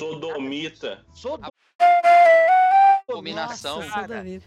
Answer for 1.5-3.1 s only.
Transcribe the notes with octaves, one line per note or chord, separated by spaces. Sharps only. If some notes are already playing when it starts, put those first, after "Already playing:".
F5
F5
E5
F#5
G5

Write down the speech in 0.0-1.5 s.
Sodomita. Sodomita.